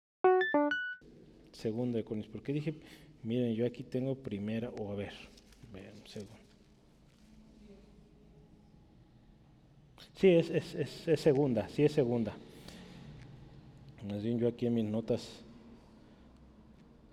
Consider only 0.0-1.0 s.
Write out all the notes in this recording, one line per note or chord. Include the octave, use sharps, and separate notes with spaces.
F#4
A6
D4
F#6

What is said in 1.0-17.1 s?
Segunda de Corintios. ¿Por qué dije? Miren, yo aquí tengo primera, o a ver, vean, segundo. Sí, es, es, es, segunda, sí es segunda. Más bien yo aquí en mis notas.